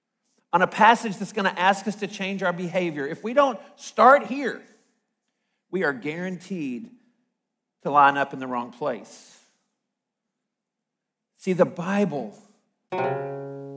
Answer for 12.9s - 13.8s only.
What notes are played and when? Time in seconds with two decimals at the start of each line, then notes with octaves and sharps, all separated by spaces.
12.92 F#3
12.98 C3
13.04 C#3